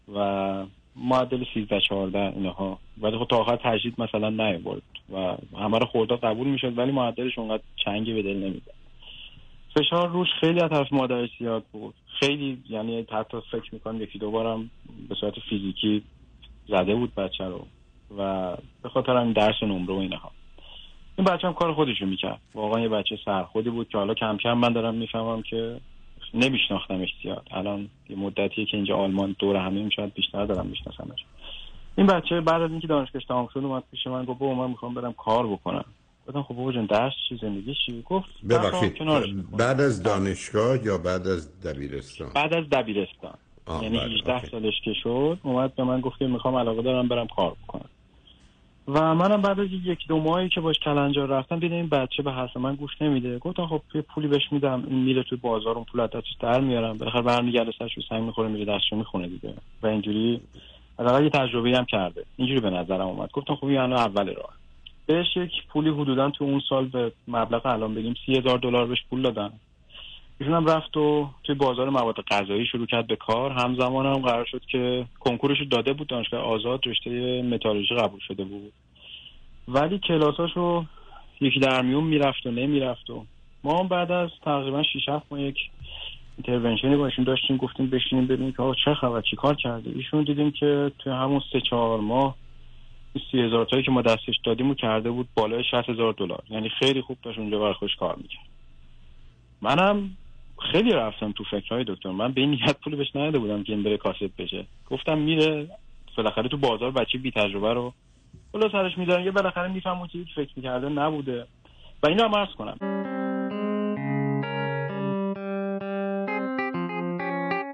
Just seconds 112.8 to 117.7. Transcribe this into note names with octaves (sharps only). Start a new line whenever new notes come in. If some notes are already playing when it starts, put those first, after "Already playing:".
Already playing: G3 C#4
C4
G#3
C#3
C#4 A#4
G3
G3
G3
C4 G#4
G4
F3
G#4
C#4 G4
G4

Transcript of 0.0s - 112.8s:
و معدل 13 14 اینها. ولی خب تا آخر تجدید مثلا نیاورد و همه رو خورده قبول می‌شد ولی معدلش اونقدر چنگی به دل نمی‌زد فشار روش خیلی از طرف مادرش زیاد بود. خیلی یعنی حتی فکر می‌کنم یکی دو بارم به صورت فیزیکی زده بود بچه رو و به خاطر همین درس و نمره و اینها. این بچه هم کار خودشو می‌کرد. واقعا یه بچه سرخودی بود که حالا کم کم من دارم می‌فهمم که نمیشناختمش زیاد. الان یه مدتیه که اینجا آلمان دور همه شاید بیشتر دارم میشناسمش. این بچه بعد از اینکه دانشگاهش تمام شد اومد پیش من گفت بابا من می‌خوام برم کار بکنم. گفتم خب بابا جون درس چی؟ زندگی چی؟ گفت ببخشید بعد از دانشگاه یا بعد از دبیرستان؟ بعد از دبیرستان. یعنی بله، 18 اوکی. سالش که شد اومد به من گفت می‌خوام علاقه دارم برم کار بکنم. و منم بعد از یک دو ماهی که باش کلنجار رفتم دیدم این بچه به حرف من گوش نمیده. گفتم خب یه پولی بهش میدم این میره توی بازار اون پول از دستش در میارم. بالاخره برمیگرده سرش رو سنگ می‌خوره میره دستشو می‌خونه دیگه. و اینجوری حداقل یه تجربه هم کرده. اینجوری به نظرم اومد. گفتم خب الان اول راه. بهش یک پولی حدودا تو اون سال به مبلغ الان بگیم سی دلار بهش پول دادم ایشون رفت و توی بازار مواد غذایی شروع کرد به کار. همزمان هم قرار شد که کنکورش داده بود دانشگاه آزاد رشته متالورژی قبول شده بود. ولی کلاساشو یکی در میون می‌رفت و نمی‌رفت و ما هم بعد از تقریبا 6 7 ماه یک اینترونشنی با داشتیم گفتیم بشینیم ببینیم که چه خبر چی کار کرده. ایشون دیدیم که توی همون سه چهار ماه سی هزار تایی که ما دستش دادیم و کرده بود بالای 60 هزار دلار. یعنی خیلی خوب داشت اونجا برای خودش کار می‌کرد. منم خیلی رفتم تو فکرهای دکتر. من به این نیت پول بهش نداده بودم که این بره کاسب بشه. گفتم میره بالاخره تو بازار بچه بی تجربه رو بالا سرش میدارن. یه بالاخره میفهمون که هیچ فکر می‌کرده نبوده. و اینو هم عرض کنم.